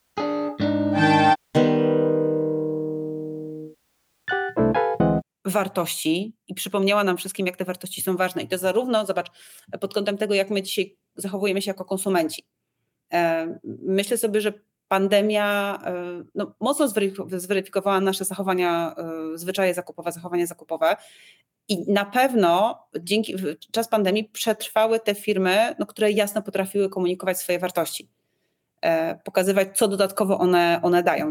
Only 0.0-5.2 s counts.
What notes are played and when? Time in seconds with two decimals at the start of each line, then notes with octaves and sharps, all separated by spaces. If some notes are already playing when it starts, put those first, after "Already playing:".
0.18 D4 G#4
0.60 G#2 D4 D#4
0.95 D#3 G5 A5
1.55 D#3 G3 B3 C5
4.28 G4 F#5 F#6 A6
4.56 C2 A3 D4 E4 C5
4.75 G4 A4 B4 F5 G#5
5.00 D2 E3 G#3 C4 D#5 F#5